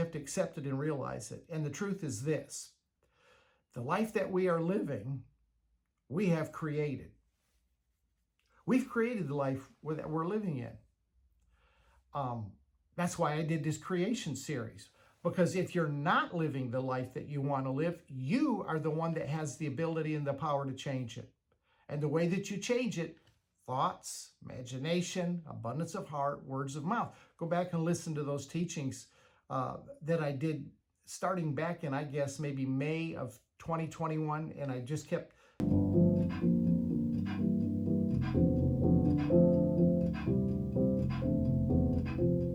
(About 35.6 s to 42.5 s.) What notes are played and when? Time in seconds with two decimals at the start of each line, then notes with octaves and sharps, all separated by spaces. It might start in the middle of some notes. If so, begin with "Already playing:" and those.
Already playing: G1 G2 D3 F3 A3
35.70 G1
35.94 G2 D3 F3 A3
36.18 F2
36.41 D3 F3 A#3
36.66 F2
36.90 D3 F3 A#3
37.14 G2
37.39 E3 G3 A#3
37.62 G2
37.86 E3 G3 A#3
38.11 F1
38.34 E2 D3 F3 C4
38.58 F1
38.82 E2 D3 F3 C4
39.05 D3
39.30 F3 A3 C4
39.55 D3
39.77 F3 A3 C4
40.02 D2
40.26 C3 G3 C4 E4
40.50 D2
40.74 C3 G3 C4 E4
40.98 F1
41.22 E2 D3 A3 C4
41.46 F1
41.69 E2 D3 A3 C4
41.94 C2
42.18 C3 F3 C4 F4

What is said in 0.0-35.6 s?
have to accept it and realize it. And the truth is this the life that we are living we have created. We've created the life that we're living in. Um, that's why I did this creation series. Because if you're not living the life that you want to live, you are the one that has the ability and the power to change it. And the way that you change it, thoughts, imagination, abundance of heart, words of mouth. Go back and listen to those teachings uh, that I did starting back in, I guess, maybe May of 2021. And I just kept